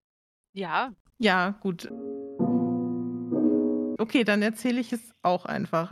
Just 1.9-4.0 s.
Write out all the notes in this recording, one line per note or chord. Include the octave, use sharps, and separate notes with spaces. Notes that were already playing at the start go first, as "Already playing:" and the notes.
Already playing: A#3 C#4 G#4
A#2 F3 B3
B3 D#4 G#4 C#5